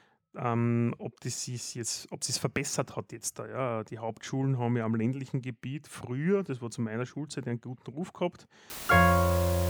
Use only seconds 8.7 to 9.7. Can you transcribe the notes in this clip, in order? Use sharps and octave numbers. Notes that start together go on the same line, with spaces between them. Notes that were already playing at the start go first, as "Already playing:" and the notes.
F2 C#5 F5 F6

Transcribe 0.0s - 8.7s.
Ähm, ob das sich jetzt, ob es verbessert hat jetzt da, ja. Die Hauptschulen haben ja am ländlichen Gebiet früher, das war zu meiner Schulzeit einen guten Ruf gehabt,